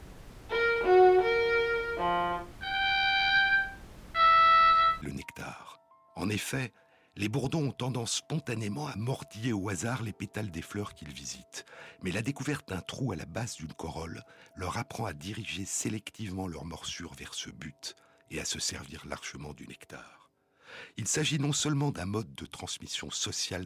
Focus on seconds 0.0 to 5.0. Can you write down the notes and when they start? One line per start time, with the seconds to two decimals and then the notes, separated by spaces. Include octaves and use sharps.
0.50 A#4
0.84 F#4
1.21 A#4
1.97 F3
2.63 G5
4.15 E5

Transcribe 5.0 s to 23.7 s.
le nectar. En effet, les bourdons ont tendance spontanément à mordiller au hasard les pétales des fleurs qu'ils visitent, mais la découverte d'un trou à la base d'une corolle leur apprend à diriger sélectivement leur morsure vers ce but et à se servir largement du nectar. Il s'agit non seulement d'un mode de transmission sociale